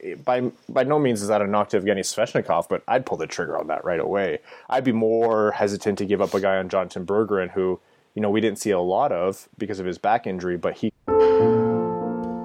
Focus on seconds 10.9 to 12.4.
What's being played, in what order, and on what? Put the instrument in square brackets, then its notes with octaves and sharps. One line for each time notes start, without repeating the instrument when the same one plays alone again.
[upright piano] C4 [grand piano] A4
[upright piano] A#2
F3
A#3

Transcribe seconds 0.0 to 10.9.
by by no means is that a knock to Evgeny Svechnikov, but I'd pull the trigger on that right away. I'd be more hesitant to give up a guy on Jonatan Berggren who, you know, we didn't see a lot of because of his back injury, but he